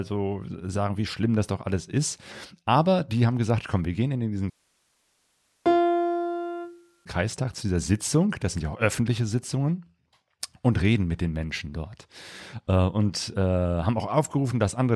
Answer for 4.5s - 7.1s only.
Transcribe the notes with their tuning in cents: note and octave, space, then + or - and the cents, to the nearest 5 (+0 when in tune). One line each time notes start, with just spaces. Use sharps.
F4 -20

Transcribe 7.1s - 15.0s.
Kreistag zu dieser Sitzung. Das sind ja auch öffentliche Sitzungen und reden mit den Menschen dort. Äh, und äh, haben auch aufgerufen, dass andere